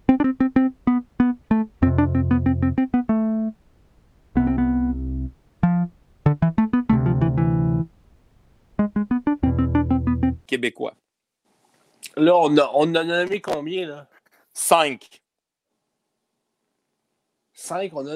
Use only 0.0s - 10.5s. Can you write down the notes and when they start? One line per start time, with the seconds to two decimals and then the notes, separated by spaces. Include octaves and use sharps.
0.09 C4
0.20 D4
0.24 C4
0.40 C4
0.56 C4
0.87 B3
1.20 B3
1.51 A3
1.82 F2 C4
1.87 C3
1.98 D4
2.15 C4
2.31 B3
2.46 C4
2.62 C4
2.78 C4
2.94 B3
3.09 A3
4.36 C2 C3 B3
4.47 C4
4.58 B3
5.63 F3
6.26 D3
6.42 E3
6.58 A3
6.73 B3
6.89 D2 C3 A3
7.06 F3
7.21 E3
7.38 E3
8.79 G#3
8.96 G#3
9.11 B3
9.27 D4
9.43 E2 C4
9.46 B2
9.59 C4
9.75 D4
9.91 C4
10.07 B3
10.23 C4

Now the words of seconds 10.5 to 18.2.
Québécois. Là, on, a, on en a nommé combien, là? 5. 5. On a